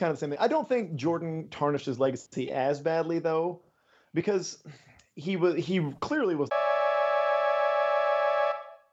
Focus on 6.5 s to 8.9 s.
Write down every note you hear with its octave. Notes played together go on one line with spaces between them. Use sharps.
C#5 D5 E5 G#5